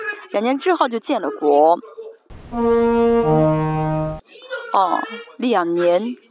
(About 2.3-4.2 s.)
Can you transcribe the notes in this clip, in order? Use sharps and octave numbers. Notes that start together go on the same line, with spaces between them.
A#3
D#3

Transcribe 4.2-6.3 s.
哦，两年